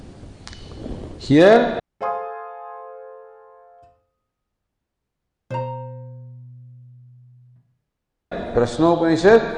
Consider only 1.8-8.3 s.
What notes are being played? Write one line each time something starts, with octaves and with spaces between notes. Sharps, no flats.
A4 C5 F5 G#5 C6 D#6
B2 C5 A#5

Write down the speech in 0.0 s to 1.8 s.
Here